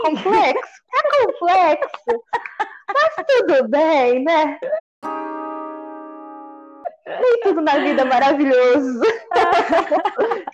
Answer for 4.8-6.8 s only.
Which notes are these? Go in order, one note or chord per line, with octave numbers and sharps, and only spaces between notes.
C#4 D#4 G4 G#4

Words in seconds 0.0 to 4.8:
Complexo? É complexo. Mas tudo bem, né?